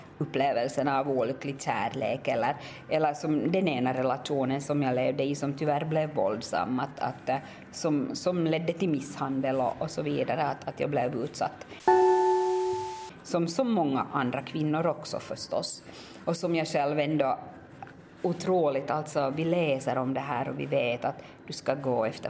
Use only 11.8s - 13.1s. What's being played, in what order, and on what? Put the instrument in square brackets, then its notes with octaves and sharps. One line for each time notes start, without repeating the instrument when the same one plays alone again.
[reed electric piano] F#4 A5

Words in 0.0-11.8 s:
upplevelserna av olycklig kärlek eller, eller som den ena relationen som jag levde i som tyvärr blev våldsam, att, att, eh, som, som ledde till misshandel och, och så vidare, att, att jag blev utsatt.